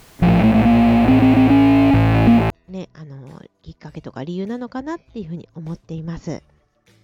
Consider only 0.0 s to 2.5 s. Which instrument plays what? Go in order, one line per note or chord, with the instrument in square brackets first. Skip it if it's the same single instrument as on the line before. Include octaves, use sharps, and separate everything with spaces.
[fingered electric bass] A#1 A2 F3
A3
A3
A#3
A1 A2 C4
C4
C4
C#4
A1 A2
A#3